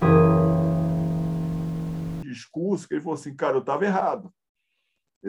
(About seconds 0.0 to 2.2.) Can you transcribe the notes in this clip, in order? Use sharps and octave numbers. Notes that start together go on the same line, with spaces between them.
F#1 E3 G4 B5 D#6 G#6